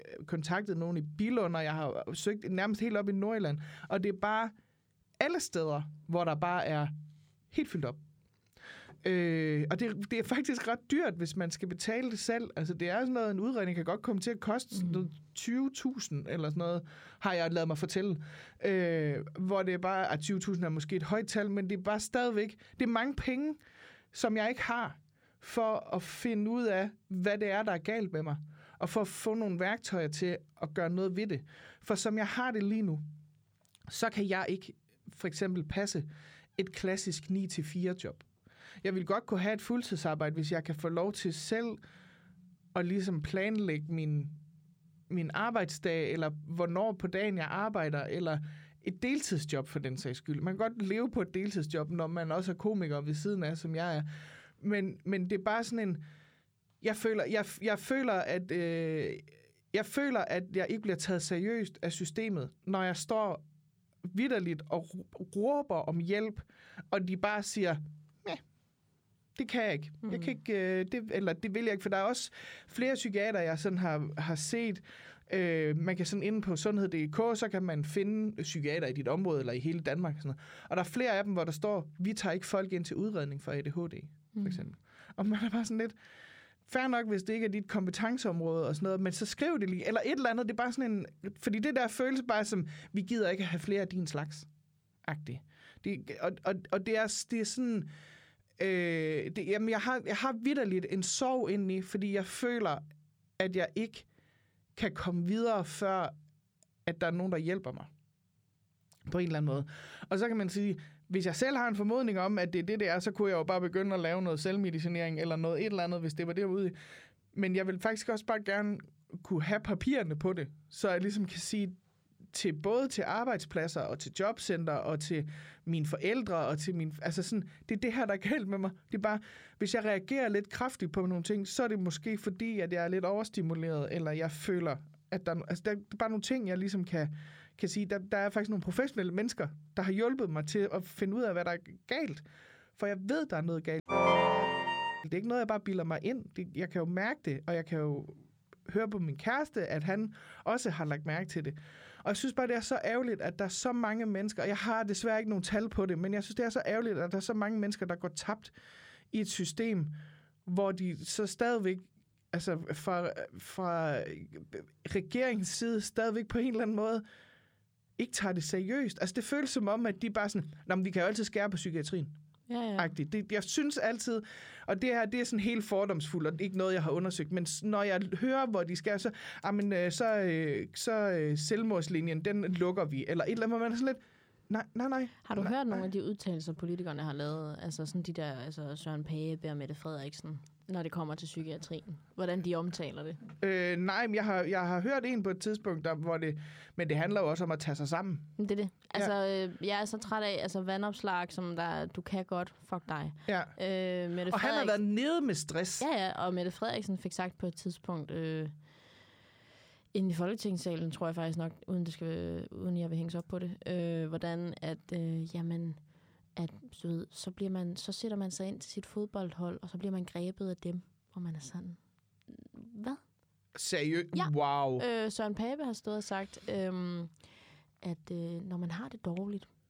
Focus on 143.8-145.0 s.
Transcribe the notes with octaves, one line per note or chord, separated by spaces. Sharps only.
F2 C3 G3 D6
C6
A#5
A#5
A#5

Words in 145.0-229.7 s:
Det er ikke noget, jeg bare bilder mig ind. Det, jeg kan jo mærke det, og jeg kan jo høre på min kæreste, at han også har lagt mærke til det. Og jeg synes bare, det er så ærgerligt, at der er så mange mennesker, og jeg har desværre ikke nogen tal på det, men jeg synes, det er så ærgerligt, at der er så mange mennesker, der går tabt i et system, hvor de så stadigvæk altså fra, fra regeringens side stadigvæk på en eller anden måde ikke tager det seriøst. Altså, det føles som om, at de bare sådan, Nå, men vi kan jo altid skære på psykiatrien. Ja, ja. Det, jeg synes altid, og det her, det er sådan helt fordomsfuldt, og ikke noget, jeg har undersøgt, men når jeg hører, hvor de skal, så, amen, øh, så, øh, så øh, selvmordslinjen, den lukker vi, eller et eller andet, man er sådan lidt, nej, nej, nej. Har du nej, hørt nogle nej. af de udtalelser, politikerne har lavet? Altså sådan de der, altså Søren Pape og Mette Frederiksen, når det kommer til psykiatrien. Hvordan de omtaler det. Øh, nej, men jeg har, jeg har hørt en på et tidspunkt, der, hvor det, men det handler jo også om at tage sig sammen. Det er det. Altså, ja. øh, jeg er så træt af altså, vandopslag, som der, du kan godt, fuck dig. Ja. Øh, Mette Og han har været nede med stress. Ja, ja, og Mette Frederiksen fik sagt på et tidspunkt, øh, inde i Folketingssalen, tror jeg faktisk nok, uden, det skal, uden jeg vil hænges op på det, øh, hvordan at, øh, jamen, at du ved, så, bliver man, så sætter man sig ind til sit fodboldhold, og så bliver man grebet af dem, og man er sådan, hvad? Seriøst? Ja. Wow. Øh, Søren Pape har stået og sagt, øh, at øh, når man har det dårligt,